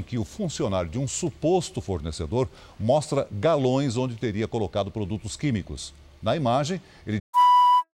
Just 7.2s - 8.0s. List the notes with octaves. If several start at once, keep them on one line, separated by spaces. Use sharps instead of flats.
B5